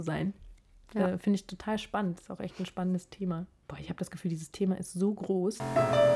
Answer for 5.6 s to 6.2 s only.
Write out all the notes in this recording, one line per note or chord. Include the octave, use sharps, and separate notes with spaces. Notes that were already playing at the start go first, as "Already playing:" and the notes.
Already playing: F1
E1 E5
D5